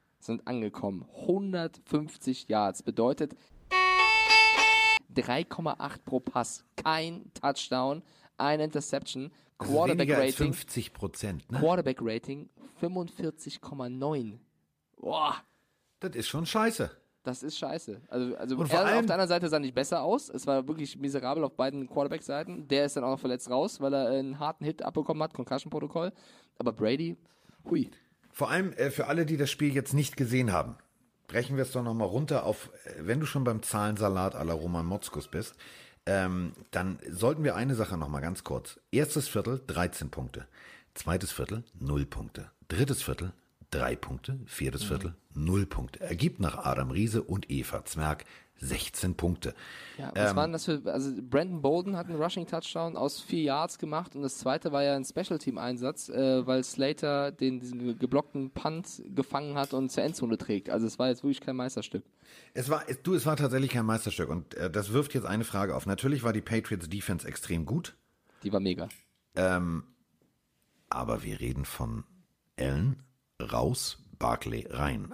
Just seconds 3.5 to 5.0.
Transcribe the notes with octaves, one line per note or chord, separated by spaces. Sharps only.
F#4
A4
A4
A4